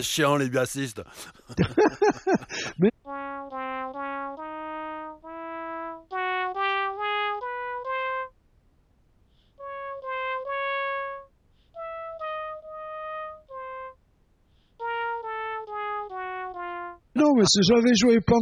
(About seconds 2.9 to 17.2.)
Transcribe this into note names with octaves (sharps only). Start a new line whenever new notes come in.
C#4
C4
C#4
D#4
E4
F#4
G4
G#4
B4
C5
C#5
C5
C#5
E5
D#5
D#5
C5
A#4
A4
G#4
F#4
F4